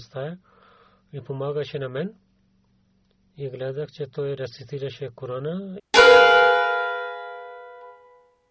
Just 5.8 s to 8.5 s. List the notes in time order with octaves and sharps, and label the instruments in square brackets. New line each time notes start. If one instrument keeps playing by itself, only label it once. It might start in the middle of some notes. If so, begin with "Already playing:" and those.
[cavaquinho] G#4 A#4 B4 F5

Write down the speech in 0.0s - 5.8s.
стая и помагаше на мен. И гледах, че той рецитираше Корана